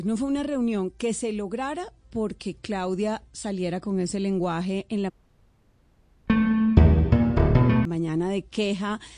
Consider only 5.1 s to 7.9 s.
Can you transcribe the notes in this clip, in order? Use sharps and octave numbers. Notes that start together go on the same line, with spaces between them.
A3
D#2
A#2
D1
B2
A3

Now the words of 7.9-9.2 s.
mañana de queja